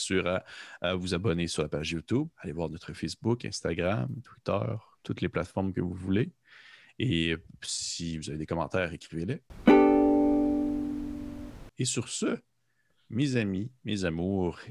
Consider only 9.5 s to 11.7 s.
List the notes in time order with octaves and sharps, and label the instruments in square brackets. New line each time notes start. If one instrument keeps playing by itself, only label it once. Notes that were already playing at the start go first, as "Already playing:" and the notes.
[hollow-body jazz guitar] B3 D4 G4 A4